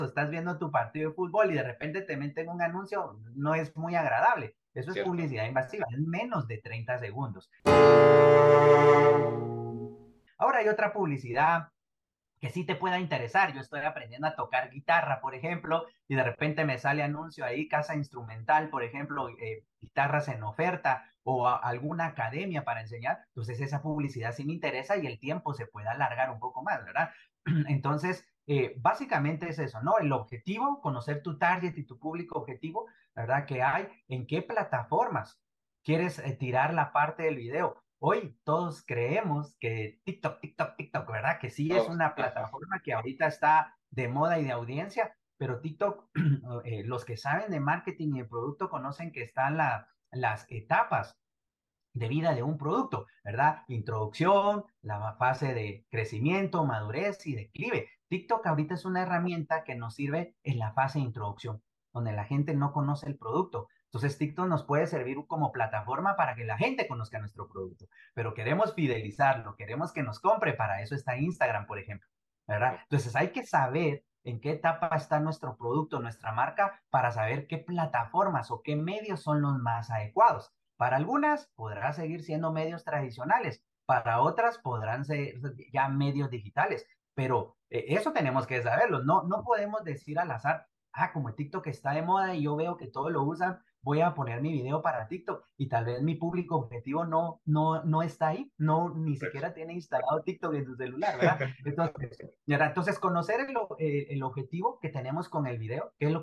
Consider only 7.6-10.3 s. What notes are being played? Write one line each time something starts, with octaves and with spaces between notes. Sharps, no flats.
A#2 D3 G#4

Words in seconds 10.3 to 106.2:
Ahora hay otra publicidad que sí te pueda interesar. Yo estoy aprendiendo a tocar guitarra, por ejemplo, y de repente me sale anuncio ahí, casa instrumental, por ejemplo, eh, guitarras en oferta o alguna academia para enseñar. Entonces esa publicidad sí me interesa y el tiempo se puede alargar un poco más, ¿verdad? Entonces, eh, básicamente es eso, ¿no? El objetivo, conocer tu target y tu público objetivo, ¿verdad? Que hay, en qué plataformas quieres eh, tirar la parte del video Hoy todos creemos que TikTok, TikTok, TikTok, ¿verdad? Que sí es una plataforma que ahorita está de moda y de audiencia, pero TikTok, eh, los que saben de marketing y de producto conocen que están las etapas de vida de un producto, ¿verdad? Introducción, la fase de crecimiento, madurez y declive. TikTok ahorita es una herramienta que nos sirve en la fase de introducción, donde la gente no conoce el producto, entonces, TikTok nos puede servir como plataforma para que la gente conozca nuestro producto, pero queremos fidelizarlo, queremos que nos compre, para eso está Instagram, por ejemplo, ¿verdad? Entonces, hay que saber en qué etapa está nuestro producto, nuestra marca, para saber qué plataformas o qué medios son los más adecuados. Para algunas podrá seguir siendo medios tradicionales, para otras podrán ser ya medios digitales, pero eh, eso tenemos que saberlo. No, no podemos decir al azar, ah, como TikTok está de moda y yo veo que todos lo usan, voy a poner mi video para TikTok y tal vez mi público objetivo no, no, no está ahí, no, ni siquiera tiene instalado TikTok en su celular, ¿verdad? Entonces, entonces conocer el, eh, el, objetivo que tenemos con el video, qué es lo